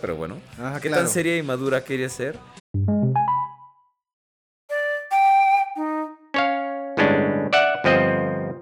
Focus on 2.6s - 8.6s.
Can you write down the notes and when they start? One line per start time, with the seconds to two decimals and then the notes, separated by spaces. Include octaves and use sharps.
2.74 G2
2.88 G#3
3.03 C3
3.16 G#5
3.28 B5
4.70 D5
5.11 G5
5.76 D#4
6.34 C#4 C#5 F5
6.97 G1 A2 G#3 C#4 D4
7.53 D5 E5 F#5
7.84 G1 F3 C4 D#5